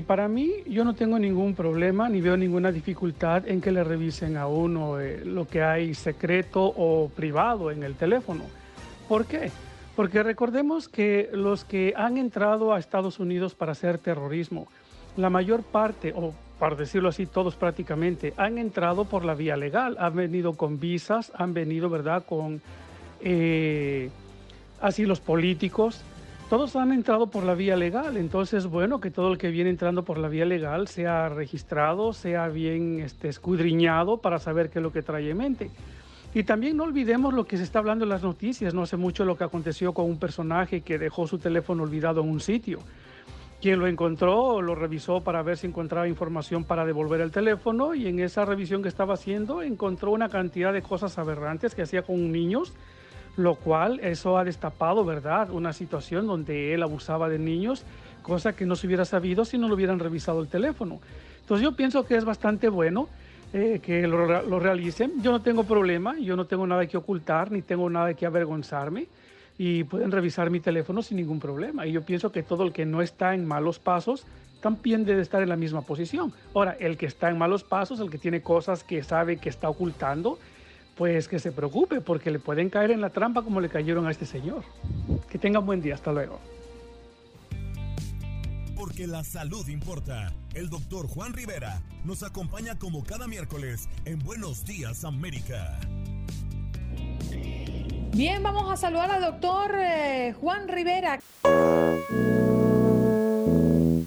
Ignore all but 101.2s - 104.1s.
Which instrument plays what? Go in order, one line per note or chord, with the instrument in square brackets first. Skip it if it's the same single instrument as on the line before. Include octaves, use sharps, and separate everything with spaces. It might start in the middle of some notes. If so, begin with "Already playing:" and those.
[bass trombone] E2 [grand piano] C#5
[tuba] B1 [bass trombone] A3
[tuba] E2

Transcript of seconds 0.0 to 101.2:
para mí yo no tengo ningún problema ni veo ninguna dificultad en que le revisen a uno eh, lo que hay secreto o privado en el teléfono. ¿Por qué? Porque recordemos que los que han entrado a Estados Unidos para hacer terrorismo, la mayor parte, o para decirlo así, todos prácticamente, han entrado por la vía legal, han venido con visas, han venido, ¿verdad?, con eh, asilos políticos, todos han entrado por la vía legal, entonces bueno que todo el que viene entrando por la vía legal sea registrado, sea bien este, escudriñado para saber qué es lo que trae en mente. Y también no olvidemos lo que se está hablando en las noticias, no hace mucho lo que aconteció con un personaje que dejó su teléfono olvidado en un sitio. Quien lo encontró lo revisó para ver si encontraba información para devolver el teléfono y en esa revisión que estaba haciendo encontró una cantidad de cosas aberrantes que hacía con niños lo cual eso ha destapado, ¿verdad?, una situación donde él abusaba de niños, cosa que no se hubiera sabido si no lo hubieran revisado el teléfono. Entonces yo pienso que es bastante bueno eh, que lo, lo, realicen. Yo no tengo problema, yo no tengo nada que ocultar, ni tengo nada que avergonzarme y pueden revisar mi teléfono sin ningún problema. Y yo pienso que todo el que no está en malos pasos también debe estar en la misma posición. Ahora, el que está en malos pasos, el que tiene cosas que sabe que está ocultando, pues que se preocupe porque le pueden caer en la trampa como le cayeron a este señor. Que tenga un buen día, hasta luego. Porque la salud importa. El doctor Juan Rivera nos acompaña como cada miércoles en Buenos Días América. Bien, vamos a saludar al doctor eh, Juan Rivera,